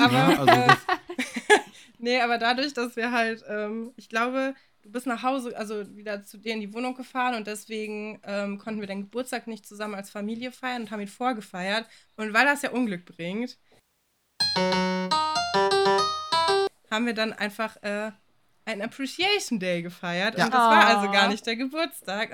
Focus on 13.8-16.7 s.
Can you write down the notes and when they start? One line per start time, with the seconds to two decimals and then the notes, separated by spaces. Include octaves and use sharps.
14.40 G#5
14.56 F#3
14.72 F#3
15.11 D#4
15.36 F5
15.54 G3
15.71 G4
15.86 G3
15.98 D#5
16.32 E4
16.48 G4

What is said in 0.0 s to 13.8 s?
Aber, ne? also äh, nee, aber dadurch, dass wir halt, ähm, ich glaube, du bist nach Hause, also wieder zu dir in die Wohnung gefahren und deswegen ähm, konnten wir deinen Geburtstag nicht zusammen als Familie feiern und haben ihn vorgefeiert. Und weil das ja Unglück bringt,